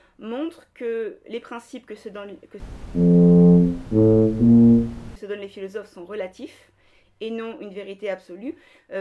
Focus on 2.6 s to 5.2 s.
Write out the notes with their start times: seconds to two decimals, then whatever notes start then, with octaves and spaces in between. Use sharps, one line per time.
2.95 F2
3.92 A2
4.40 A#2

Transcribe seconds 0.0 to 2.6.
montre que les principes que se, donnent,